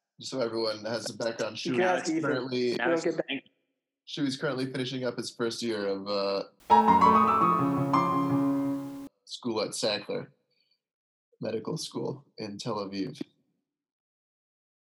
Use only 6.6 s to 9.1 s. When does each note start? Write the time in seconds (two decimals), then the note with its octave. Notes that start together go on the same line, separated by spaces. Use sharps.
6.70 A3 G#5 A#5
6.87 F#2 A#5 C6
7.01 B5 C#6
7.06 A3
7.14 C#6 D#6
7.24 A3 D6 E6
7.41 F3 C#6 D#6
7.59 C#3
7.77 C#3
7.93 F3 C6 D6
8.12 C#3
8.30 C#3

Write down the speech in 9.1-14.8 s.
school at Sackler Medical School in Tel Aviv.